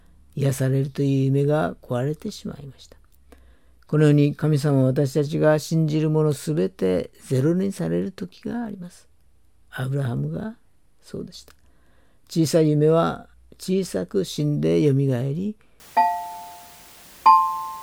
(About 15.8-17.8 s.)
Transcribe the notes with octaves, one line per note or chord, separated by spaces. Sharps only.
F5 A5
A5 C6